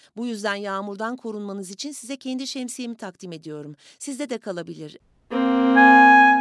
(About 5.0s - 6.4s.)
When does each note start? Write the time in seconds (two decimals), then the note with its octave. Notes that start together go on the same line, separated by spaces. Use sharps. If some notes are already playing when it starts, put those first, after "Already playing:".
5.31 A#3 C4
5.76 G#5